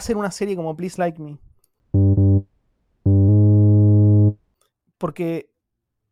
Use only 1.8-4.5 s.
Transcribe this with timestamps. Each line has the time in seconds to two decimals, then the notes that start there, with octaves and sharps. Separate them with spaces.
1.94 G2
2.17 G2
3.06 G2
3.28 G#2